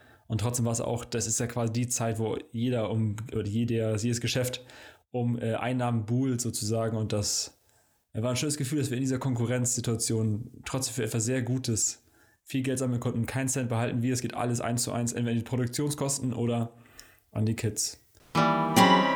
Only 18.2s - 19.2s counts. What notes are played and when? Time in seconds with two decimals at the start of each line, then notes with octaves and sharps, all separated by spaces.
18.35 D#3 E3 G3 A#3
18.76 F#3 C4 C#4 D#4 G#4 B5